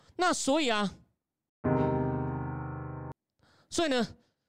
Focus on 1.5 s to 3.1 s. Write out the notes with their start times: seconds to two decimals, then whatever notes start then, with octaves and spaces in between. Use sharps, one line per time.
1.64 E2 C3 D#3 G#3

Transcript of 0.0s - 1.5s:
那所以啊，